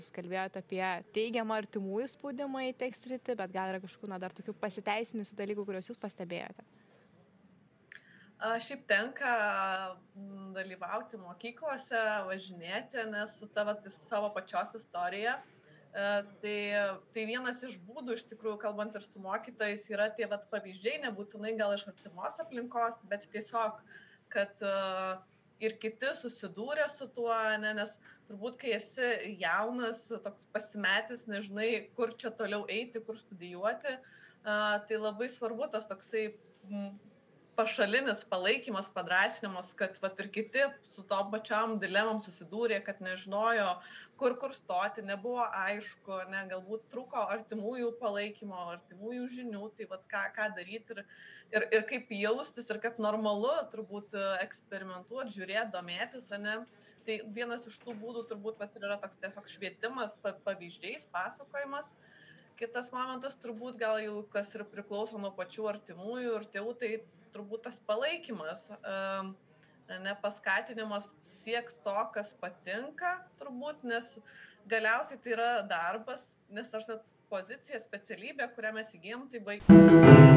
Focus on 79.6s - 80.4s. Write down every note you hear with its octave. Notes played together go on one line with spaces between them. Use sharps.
E3 G3
E3
C3
D3 D4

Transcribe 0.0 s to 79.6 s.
Jūs kalbėjote apie teigiamą artimųjų spaudimą į tekstirtį, bet gal yra kažkokių na, dar tokių pasiteisinusių dalykų, kuriuos jūs pastebėjote? Šiaip tenka dalyvauti mokyklose, važinėti, nes su tavo savo pačios istorija. E, tai, tai vienas iš būdų, iš tikrųjų, kalbant ir su mokytojais, yra tie vat, pavyzdžiai, nebūtinai gal iš artimos aplinkos, bet tiesiog, kad uh, ir kiti susidūrė su tuo, ne, nes turbūt, kai esi jaunas, toks pasimetis, nežinai, kur čia toliau eiti, kur studijuoti, tai labai svarbu tas toksai pašalinis palaikymas, padrasinimas, kad vat, ir kiti su to pačiam dilemam susidūrė, kad nežinojo, kur kur stoti, nebuvo aišku, ne, galbūt trūko artimųjų palaikymo, artimųjų žinių, tai vat, ką, ką daryti ir, ir, ir kaip jaustis ir kad normalu turbūt eksperimentuoti, žiūrėti, domėtis, ne. Tai vienas iš tų būdų turbūt vat, yra toks tiesiog švietimas, pavyzdžiais, pasakojimas. Kitas momentas turbūt gal jau kas ir priklauso nuo pačių artimųjų ir tėvų, tai turbūt tas palaikymas, nepaskatinimas siekti to, kas patinka, turbūt, nes galiausiai tai yra darbas, nes aš net pozicija, specialybė, kurią mes įgyjom, tai